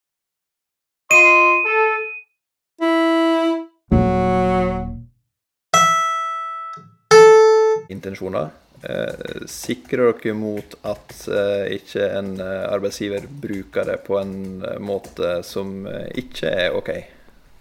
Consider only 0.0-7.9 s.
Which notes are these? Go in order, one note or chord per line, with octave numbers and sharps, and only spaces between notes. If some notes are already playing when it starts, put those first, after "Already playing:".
F4 D#5 C6 D#7
A4
E4
D#1 F#3
E5
A4